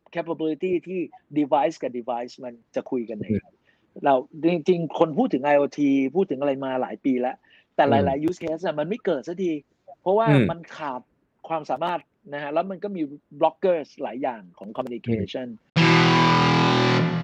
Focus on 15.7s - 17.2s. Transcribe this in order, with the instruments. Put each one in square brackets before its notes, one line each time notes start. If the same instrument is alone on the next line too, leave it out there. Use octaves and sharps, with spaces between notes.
[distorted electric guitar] B2 E3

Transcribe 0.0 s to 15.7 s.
capability ที่ device กับ device มันจะคุยกันเอง เราจริงๆ คนพูดถึง IoT พูดถึงอะไรมาหลายปีแล้ว แต่หลายๆ use case อะมันไม่เกิดสักที เพราะว่าอืมมันขาดความสามารถนะฮะแล้วมันก็มี blockers หลายอย่างของ communication